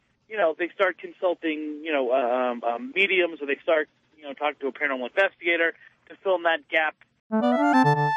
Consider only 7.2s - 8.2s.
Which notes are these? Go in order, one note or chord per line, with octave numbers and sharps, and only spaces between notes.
A3
B3 D5
E5
D4
F5
C4 A5
D3 A5
D3 A5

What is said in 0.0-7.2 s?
you know, they start consulting, you know, um, um, mediums, or they start, you know, talking to a paranormal investigator to fill in that gap,